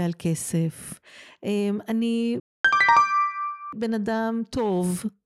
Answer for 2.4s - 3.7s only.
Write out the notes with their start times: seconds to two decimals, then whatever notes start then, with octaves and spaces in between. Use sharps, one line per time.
2.64 G6
2.72 D6
2.81 B6
2.89 A#5
2.97 D6